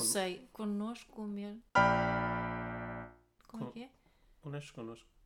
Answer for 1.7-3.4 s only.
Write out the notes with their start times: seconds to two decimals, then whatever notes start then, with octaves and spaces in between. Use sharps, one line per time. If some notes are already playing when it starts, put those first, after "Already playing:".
1.75 A#1 D5 G5 B5 F6